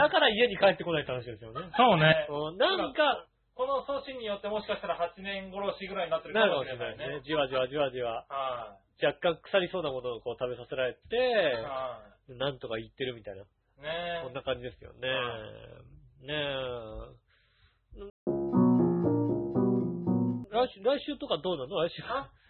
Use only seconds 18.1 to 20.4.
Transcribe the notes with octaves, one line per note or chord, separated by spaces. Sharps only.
C#2
B2 F#3 B3
A#1
A#2 A#3 D4
C#2
B2 G3 B3 F#4
A#1
A#2 F#3 B3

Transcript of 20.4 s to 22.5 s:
来週、来週とかどうなの？来週。あ？